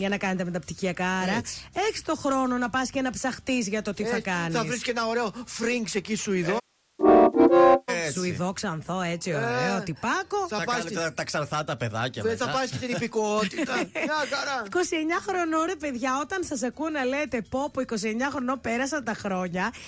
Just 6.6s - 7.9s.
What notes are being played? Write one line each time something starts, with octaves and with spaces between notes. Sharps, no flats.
G3 A3 A#3 D#4 F#4 G4
C4 D4 E4 F4 A#4
C4 F4 C5 C#5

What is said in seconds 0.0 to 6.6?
Για να κάνετε μεταπτυχιακά. Άρα Έτσι. έχεις το χρόνο να πας και να ψαχτείς για το τι θα Ε, κάνεις. Θα βρεις και ένα ωραίο φρίνξ εκεί Σουηδό.